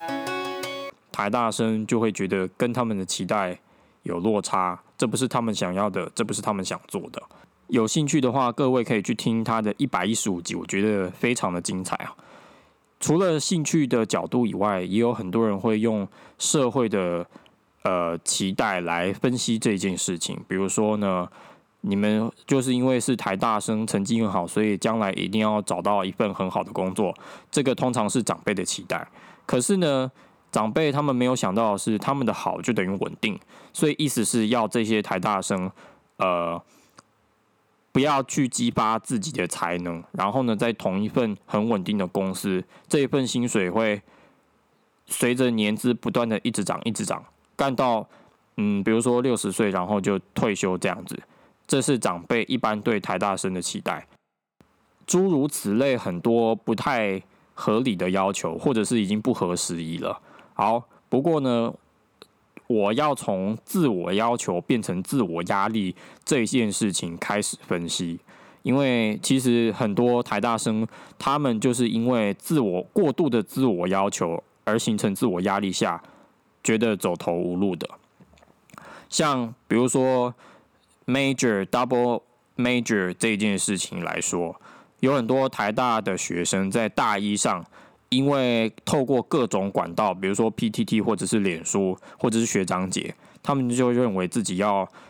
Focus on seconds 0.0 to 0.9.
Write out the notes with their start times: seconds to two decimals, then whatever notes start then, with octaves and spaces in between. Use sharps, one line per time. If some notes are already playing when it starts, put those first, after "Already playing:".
Already playing: E3 G#5
0.08 C#4
0.27 F#4
0.45 C#4
0.63 C#4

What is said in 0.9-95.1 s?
台大生就会觉得跟他们的期待有落差。这不是他们想要的，这不是他们想做的。有兴趣的话，各位可以去听他的一百一十五集，我觉得非常的精彩啊。除了兴趣的角度以外，也有很多人会用社会的呃期待来分析这件事情。比如说呢，你们就是因为是台大生，成绩很好，所以将来一定要找到一份很好的工作。这个通常是长辈的期待。可是呢？长辈他们没有想到的是，他们的好就等于稳定，所以意思是要这些台大生，呃，不要去激发自己的才能，然后呢，在同一份很稳定的公司，这一份薪水会随着年资不断的一直涨，一直涨，干到嗯，比如说六十岁，然后就退休这样子，这是长辈一般对台大生的期待，诸如此类很多不太合理的要求，或者是已经不合时宜了。好，不过呢，我要从自我要求变成自我压力这件事情开始分析，因为其实很多台大生他们就是因为自我过度的自我要求而形成自我压力下，觉得走投无路的。像比如说 major double major 这件事情来说，有很多台大的学生在大一上。因为透过各种管道，比如说 PTT 或者是脸书或者是学长姐，他们就认为自己要